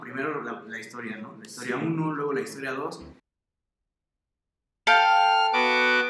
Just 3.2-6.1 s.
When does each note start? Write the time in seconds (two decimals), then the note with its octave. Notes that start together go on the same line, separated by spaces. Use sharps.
4.87 A4 F5 G5 F6
5.53 B3 F#4 D6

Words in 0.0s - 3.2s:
Primero la, historia, ¿no? La historia 1, luego la historia 2,